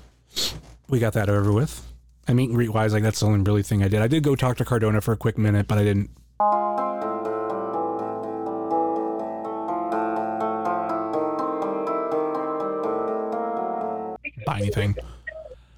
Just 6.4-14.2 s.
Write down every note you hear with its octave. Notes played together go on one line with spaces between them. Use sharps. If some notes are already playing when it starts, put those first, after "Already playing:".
Already playing: G#3
F4
C4
A2
A2
G3
E3
A2
A2
G3
E3
A2
A2
A3
F3
A2
A2
A3
F3
E4
D#3
C4
G3
E4
D#3
C4
G3
A2
A2
A#3
F#3
A2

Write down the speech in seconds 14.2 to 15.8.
buy anything.